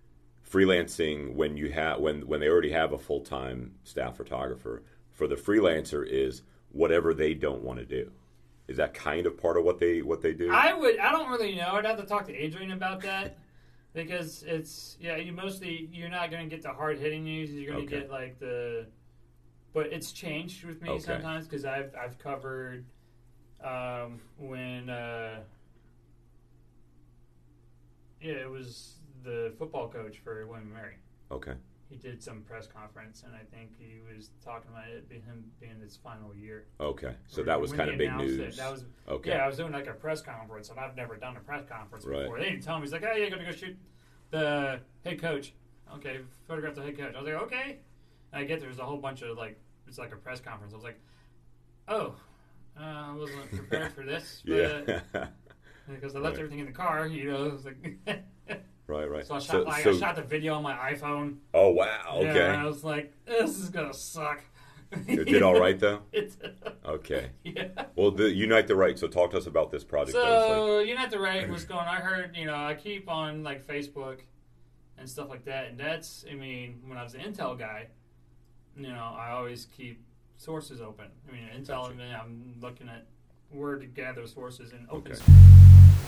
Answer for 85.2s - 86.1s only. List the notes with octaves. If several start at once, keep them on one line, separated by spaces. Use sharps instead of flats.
F#1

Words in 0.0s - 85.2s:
freelancing when you have when when they already have a full time staff photographer for the freelancer is whatever they don't want to do. Is that kind of part of what they what they do? I would. I don't really know. I'd have to talk to Adrin about that because it's yeah. You mostly you're not going to get the hard hitting news. You're going to Okay. get like the. But it's changed with me Okay. sometimes because I've I've covered um, when uh, yeah it was the football coach for William Mary. okay. He did some press conference and I think he was talking about it being him being his final year. Okay. So that was kind of big news. It, that was okay. yeah, I was doing like a press conference, and I've never done a press conference Right. before. They didn't tell me. He's like, "Oh, you're gonna go shoot the head coach." Okay, photograph the head coach. I was like, "Okay." I get there, there's a whole bunch of like, it's like a press conference. I was like, "Oh, uh, I wasn't prepared for this." yeah. because I left Right. everything in the car. You know, it was like, right. Right. so I shot So- like so- I shot the video on my iPhone. oh wow. Yeah, and I was like, "This is gonna suck." it did all right though. It, Okay. yeah. Well, the Unite the Right. So talk to us about this project. was like- So you the right was going. I heard, you know, I keep on like Facebook and stuff like that, and that's. I mean, when I was an Intel guy, you know, I always keep sources open. I mean, Intel. Gotcha. I'm looking at where to gather sources, and open Okay.